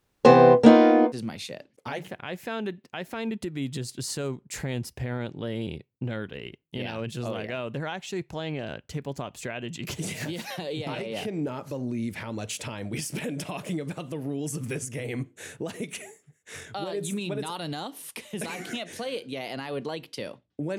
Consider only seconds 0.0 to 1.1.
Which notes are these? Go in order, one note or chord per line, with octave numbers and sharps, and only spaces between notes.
C3 E3 B3 G4 C5
A#3 B3 D#4 F4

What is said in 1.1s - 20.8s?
is my shit. I, f- I found it I find it to be just so transparently nerdy. You Yeah. know, it's just Oh, like, yeah. oh, they're actually playing a tabletop strategy game. Yeah, yeah, yeah. I yeah. cannot believe how much time we spend talking about the rules of this game. Like, Uh, you mean not enough? Because I can't play it yet, and I would like to. When